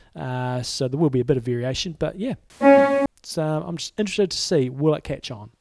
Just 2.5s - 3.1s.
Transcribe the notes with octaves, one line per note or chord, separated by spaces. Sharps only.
C#4